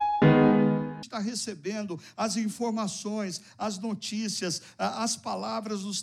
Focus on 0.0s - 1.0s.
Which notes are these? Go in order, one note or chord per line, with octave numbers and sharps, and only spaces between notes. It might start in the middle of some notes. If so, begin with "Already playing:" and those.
Already playing: G#5
D#3 G#3 B3